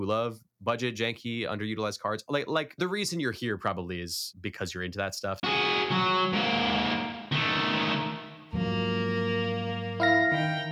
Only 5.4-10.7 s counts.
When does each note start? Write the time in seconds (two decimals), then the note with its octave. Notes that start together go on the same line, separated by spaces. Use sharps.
5.44 F#4 G#4
5.91 F#3
6.33 G#2 A#3
7.32 D#3 A3
8.53 G#2 F3 F#3 A#3 A#4
10.00 E4 F5 A#6
10.31 D#3 G5 A#5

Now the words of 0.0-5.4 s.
love budget, janky, underutilized cards. Like, like the reason you're here probably is because you're into that stuff.